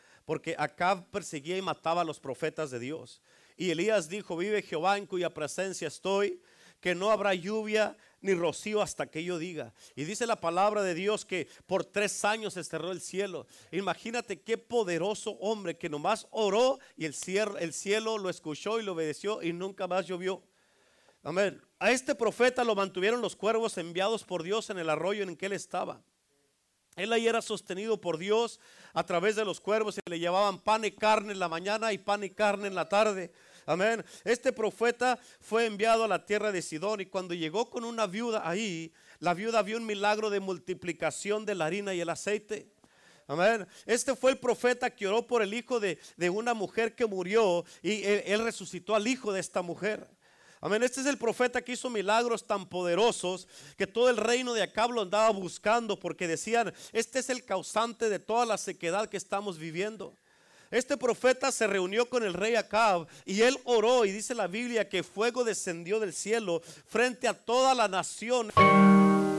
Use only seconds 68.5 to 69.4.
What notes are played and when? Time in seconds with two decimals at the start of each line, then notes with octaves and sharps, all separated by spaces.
68.57 D#3 G3 C#6 C#7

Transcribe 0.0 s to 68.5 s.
porque Acab perseguía y mataba a los profetas de Dios. Y Elías dijo, vive Jehová en cuya presencia estoy, que no habrá lluvia ni rocío hasta que yo diga. Y dice la palabra de Dios que por tres años se cerró el cielo. Imagínate qué poderoso hombre que nomás oró y el cielo, el cielo lo escuchó y lo obedeció y nunca más llovió. A este profeta lo mantuvieron los cuervos enviados por Dios en el arroyo en que él estaba. Él ahí era sostenido por Dios a través de los cuervos y le llevaban pan y carne en la mañana y pan y carne en la tarde. Amén. Este profeta fue enviado a la tierra de Sidón y cuando llegó con una viuda ahí, la viuda vio un milagro de multiplicación de la harina y el aceite. Amén. Este fue el profeta que oró por el hijo de, una mujer que murió y él resucitó al hijo de esta mujer. Amén. Este es el profeta que hizo milagros tan poderosos que todo el reino de Acab lo andaba buscando porque decían, este es el causante de toda la sequedad que estamos viviendo. Este profeta se reunió con el rey Acab y él oró y dice la Biblia que fuego descendió del cielo frente a toda la nación.